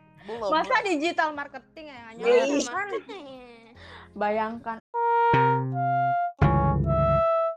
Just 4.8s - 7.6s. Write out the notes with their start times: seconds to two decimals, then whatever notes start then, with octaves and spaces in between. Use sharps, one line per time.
4.96 A#4
5.33 C3
5.75 F5
6.41 G1 C#2 E3 C#4
6.87 E5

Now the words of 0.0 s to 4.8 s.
belum Masa belum. digital marketing ya hanya Iya. Kan? Bayangkan